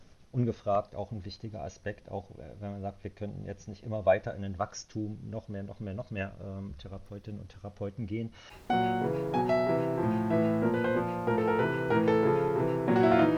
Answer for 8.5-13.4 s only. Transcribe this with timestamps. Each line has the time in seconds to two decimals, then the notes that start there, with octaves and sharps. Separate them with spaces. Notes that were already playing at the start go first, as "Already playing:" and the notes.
8.70 A#2 F#3 F#5
9.01 C#3 E3
9.33 B2 F#3 G#5
9.49 E5
9.66 C3 E3
9.98 F3
10.03 A2
10.30 A2 E3 E5
10.62 A#2 F3 A#4
10.74 B4
10.84 C5
10.95 A#2 F3
11.27 A2 F3 A#4
11.38 A4
11.47 A#4
11.59 C3 E3 B4
11.90 A2 E3 A#4
12.08 A4
12.23 C#3 F3
12.55 C3 E3
12.88 A#2 F#3
12.96 F#4
13.03 E4
13.12 F4
13.19 E3 D#4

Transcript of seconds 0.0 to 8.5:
ungefragt auch ein wichtiger Aspekt, auch wenn man sagt, wir können jetzt nicht immer weiter in den Wachstum noch mehr, noch mehr, noch mehr ähm, Therapeutinnen und Therapeuten gehen,